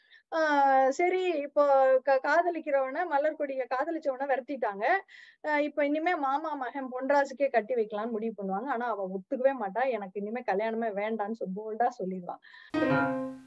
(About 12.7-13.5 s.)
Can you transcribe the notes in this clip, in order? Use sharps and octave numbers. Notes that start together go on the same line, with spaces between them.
D#4
C4
C#3
C4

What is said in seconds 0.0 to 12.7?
ஆஹ் சரி இப்போ காதலிக்கிறவன மலர்கொடிய காதலிச்சவன விரட்டிட்டாங்க. இப்ப இனிமே மாமா மகன் பொன்ராசுக்கே கட்டி வைக்கலாம்னு முடிவு பண்ணுவாங்க. ஆனா அவ ஒத்துக்கவே மாட்டா எனக்கு இனிமே கல்யாணமே வேண்டான்னு போல்டா சொல்லிடுவான்.